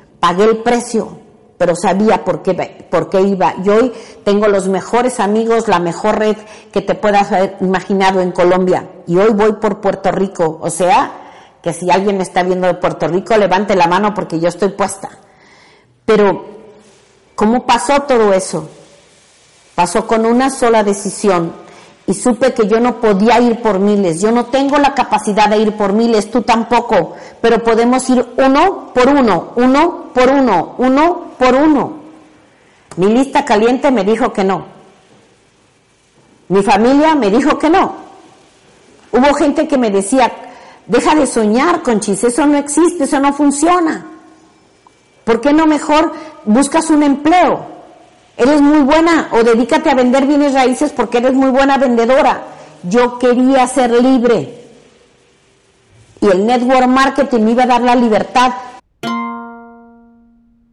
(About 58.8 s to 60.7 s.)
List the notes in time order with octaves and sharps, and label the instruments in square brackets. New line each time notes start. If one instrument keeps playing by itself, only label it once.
[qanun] A#3 C6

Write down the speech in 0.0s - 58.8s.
Pagué el precio pero sabía por qué, por qué iba. Y hoy tengo los mejores amigos, la mejor red que te puedas haber imaginado en Colombia. Y hoy voy por Puerto Rico. O sea, que si alguien me está viendo de Puerto Rico, levante la mano porque yo estoy puesta. Pero, ¿cómo pasó todo eso? Pasó con una sola decisión y supe que yo no podía ir por miles. Yo no tengo la capacidad de ir por miles, tú tampoco, pero podemos ir uno por uno, uno por uno, uno por uno. Mi lista caliente me dijo que no. Mi familia me dijo que no. Hubo gente que me decía, deja de soñar, Conchis, eso no existe, eso no funciona. ¿Por qué no mejor buscas un empleo? Eres muy buena o dedícate a vender bienes raíces porque eres muy buena vendedora. Yo quería ser libre. Y el network marketing me iba a dar la libertad